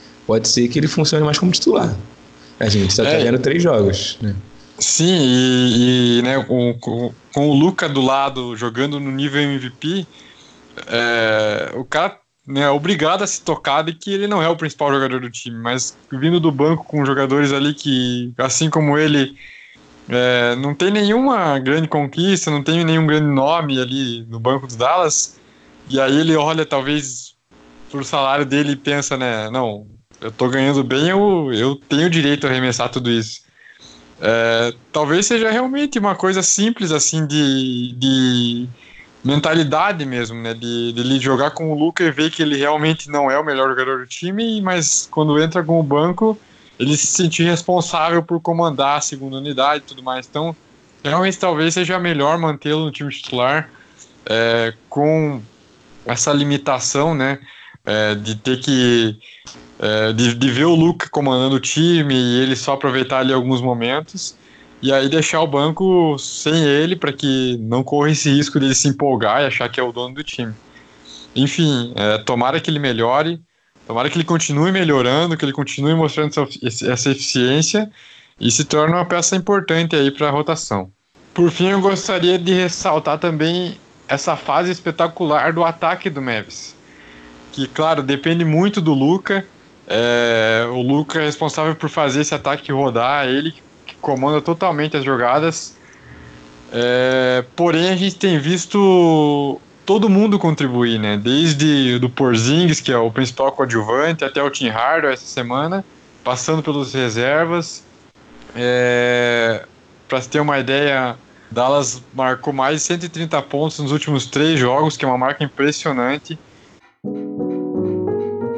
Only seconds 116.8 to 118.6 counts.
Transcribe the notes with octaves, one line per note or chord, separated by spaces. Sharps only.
D3 G#3 B3
D3 F#3 B3
G#2 F#3 B3
B2 A#3 G#4
B2 A#3 A#4